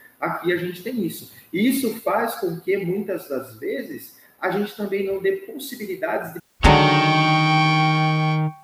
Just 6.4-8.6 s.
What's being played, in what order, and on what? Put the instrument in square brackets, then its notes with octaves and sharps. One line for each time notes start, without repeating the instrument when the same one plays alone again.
[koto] D3 F#3 G#3 [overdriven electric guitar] D#3 [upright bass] D4 [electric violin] G5 C#6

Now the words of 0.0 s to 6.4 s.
Aqui a gente tem isso. E isso faz com que, muitas das vezes, a gente também não dê possibilidades de